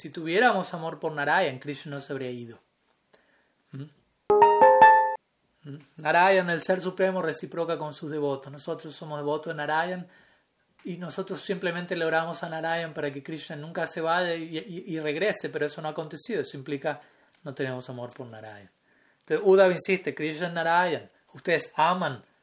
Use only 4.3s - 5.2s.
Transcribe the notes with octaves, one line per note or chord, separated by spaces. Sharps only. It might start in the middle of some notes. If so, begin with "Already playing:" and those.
Already playing: G#4
A#5
C5 A5
A5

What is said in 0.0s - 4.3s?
Si tuviéramos amor por Narayan, Krishna no se habría ido. ¿Mm?